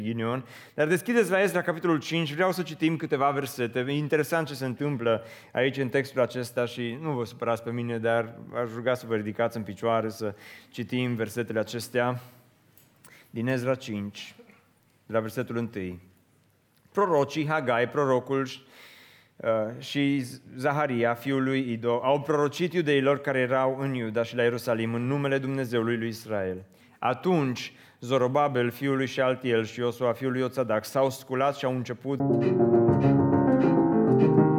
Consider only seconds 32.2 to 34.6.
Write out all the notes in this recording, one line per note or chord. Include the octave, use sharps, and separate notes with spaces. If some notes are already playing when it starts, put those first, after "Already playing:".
Already playing: C#3
A#2
F#3
A#2
A#2
C#2
C#3
C#2
C#2
C4
E3
E3
A3
C3
D#3
D#3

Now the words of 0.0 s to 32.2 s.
ghinion. Dar deschideți la Ezra, capitolul 5, vreau să citim câteva versete. E interesant ce se întâmplă aici în textul acesta și nu vă supărați pe mine, dar aș ruga să vă ridicați în picioare să citim versetele acestea din Ezra 5, de la versetul 1. Prorocii, Hagai, prorocul Uh, și Zaharia, fiul lui Ido, au prorocit iudeilor care erau în Iuda și la Ierusalim în numele Dumnezeului lui Israel. Atunci Zorobabel, fiul lui Shealtiel și Iosua, fiul lui Oțadac, s-au sculat și au început